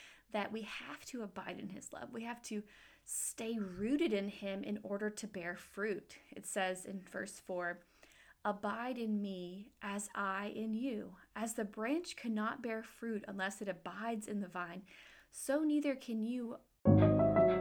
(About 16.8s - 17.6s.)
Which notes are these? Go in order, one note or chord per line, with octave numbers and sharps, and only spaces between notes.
G#1 G#2 D#3 F#3 C#5
D#5
E5
F#3 E5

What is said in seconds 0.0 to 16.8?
that we have to abide in his love. We have to stay rooted in him in order to bear fruit. It says in verse 4 Abide in me as I in you. As the branch cannot bear fruit unless it abides in the vine, so neither can you